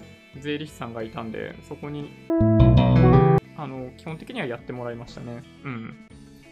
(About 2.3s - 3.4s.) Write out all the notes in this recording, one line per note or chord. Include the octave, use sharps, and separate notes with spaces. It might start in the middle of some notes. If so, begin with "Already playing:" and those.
Already playing: E4
A2
B1
B1
E3
F#4
C#3 G4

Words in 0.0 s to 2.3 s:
税理士さんがいたんで、そこに、